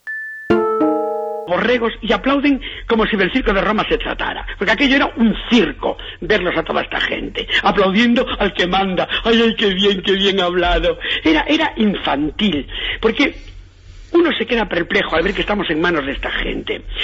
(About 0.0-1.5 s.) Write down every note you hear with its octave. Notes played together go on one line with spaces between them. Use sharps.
A6
A3 F4 A4 F5
D#4 A#4 D#5 G#5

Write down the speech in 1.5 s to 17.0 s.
borregos y aplauden como si del circo de Roma se tratara. Porque aquello era un circo, verlos a toda esta gente, aplaudiendo al que manda. Ay, ay, qué bien, qué bien hablado. Era, era infantil. Porque uno se queda perplejo al ver que estamos en manos de esta gente.